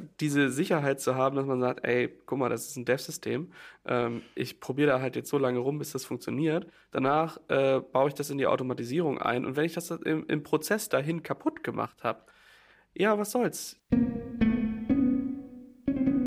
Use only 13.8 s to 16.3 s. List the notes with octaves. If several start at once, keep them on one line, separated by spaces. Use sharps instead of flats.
A#3 C4
A3 B3
B3 C#4
C#4
C4
B3 C#4